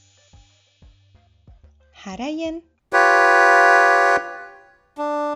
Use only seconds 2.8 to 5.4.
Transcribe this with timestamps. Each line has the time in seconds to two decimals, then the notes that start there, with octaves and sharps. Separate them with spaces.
2.93 F4 G4 B4 C#5
4.98 D4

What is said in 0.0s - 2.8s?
Jaraian